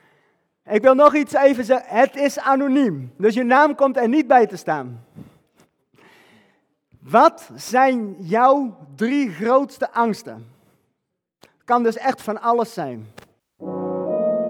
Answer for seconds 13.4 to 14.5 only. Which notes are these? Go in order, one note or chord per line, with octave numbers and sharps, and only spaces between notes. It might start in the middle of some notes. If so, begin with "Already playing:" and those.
G#2 D#3 F#3 C#4 D#4 B4
F3 A3 A#3 D#5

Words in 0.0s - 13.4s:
Ik wil nog iets even zeggen. Het is anoniem. Dus je naam komt er niet bij te staan. Wat zijn jouw drie grootste angsten? Het kan dus echt van alles zijn.